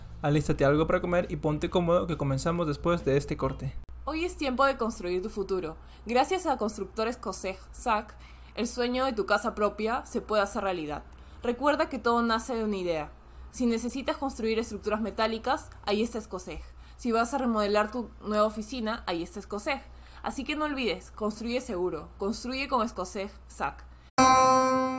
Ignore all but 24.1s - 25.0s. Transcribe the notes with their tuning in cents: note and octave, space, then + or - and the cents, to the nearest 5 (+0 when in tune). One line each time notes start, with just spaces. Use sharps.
C4 -15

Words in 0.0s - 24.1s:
alístate algo para comer y ponte cómodo que comenzamos después de este corte. Hoy es tiempo de construir tu futuro. Gracias a Constructores COSEG SAC, el sueño de tu casa propia se puede hacer realidad. Recuerda que todo nace de una idea. Si necesitas construir estructuras metálicas, ahí está Escoseg. Si vas a remodelar tu nueva oficina, ahí está Escoseg. Así que no olvides, construye seguro, construye con Escoseg SAC.